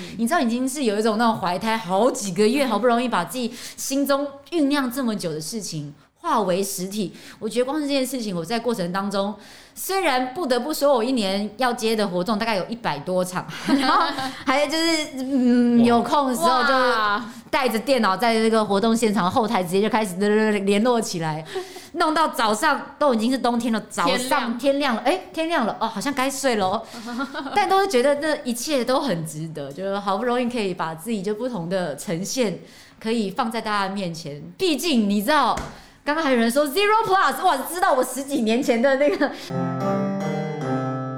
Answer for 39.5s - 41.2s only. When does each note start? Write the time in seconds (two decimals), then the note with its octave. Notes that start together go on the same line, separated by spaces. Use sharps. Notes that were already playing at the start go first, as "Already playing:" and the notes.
Already playing: C3 F3
39.80 D3 G3
40.21 D3 D#3
40.61 C3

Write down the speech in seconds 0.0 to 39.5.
你知道已经是有一种那种怀胎好几个月，好不容易把自己心中酝酿这么久的事情化为实体。我觉得光是这件事情，我在过程当中。虽然不得不说，我一年要接的活动大概有一百多场， 然后还有就是，嗯，有空的时候就带着电脑在这个活动现场后台直接就开始联络起来，弄到早上都已经是冬天了，早上天亮了，哎，天亮了哦，好像该睡了，但都是觉得这一切都很值得，就是好不容易可以把自己就不同的呈现可以放在大家面前，毕竟你知道。刚刚还有人说 Zero Plus，哇，知道我十几年前的那个